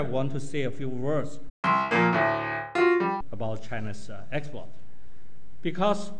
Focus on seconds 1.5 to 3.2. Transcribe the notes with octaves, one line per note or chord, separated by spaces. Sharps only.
C2 C6
F2 A#2 A#3
D2 A2
F4 F#4
G3